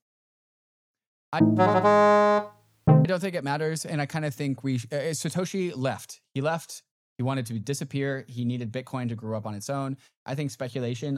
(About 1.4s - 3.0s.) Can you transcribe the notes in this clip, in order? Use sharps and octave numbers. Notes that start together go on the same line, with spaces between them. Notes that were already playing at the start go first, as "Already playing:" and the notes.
Already playing: A2 E3 A3 D#4
F#3
G#3
F#3
G#3
C3 D#3 A3 C4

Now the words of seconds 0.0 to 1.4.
I